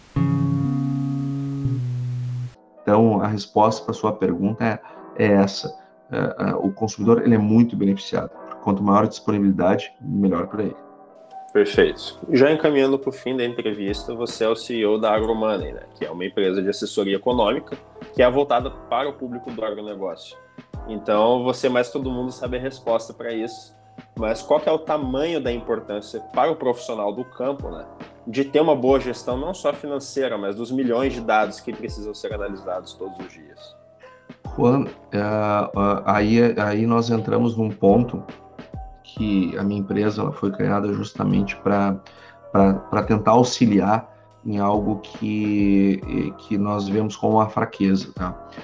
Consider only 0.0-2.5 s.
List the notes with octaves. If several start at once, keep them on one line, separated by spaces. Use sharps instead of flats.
G#2 C#3 E3 F3
B3
B2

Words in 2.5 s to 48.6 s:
Então, a resposta para sua pergunta é, é essa. É, é, o consumidor ele é muito beneficiado. Quanto maior a disponibilidade, melhor para ele. Perfeito. Já encaminhando para o fim da entrevista, você é o CEO da AgroMoney, né, que é uma empresa de assessoria econômica que é voltada para o público do agronegócio. Então, você mais todo mundo sabe a resposta para isso. mas qual é o tamanho da importância para o profissional do campo, né, de ter uma boa gestão não só financeira, mas dos milhões de dados que precisam ser analisados todos os dias. Juan, é, aí, aí nós entramos num ponto que a minha empresa ela foi criada justamente para tentar auxiliar em algo que, que nós vemos como uma fraqueza, tá?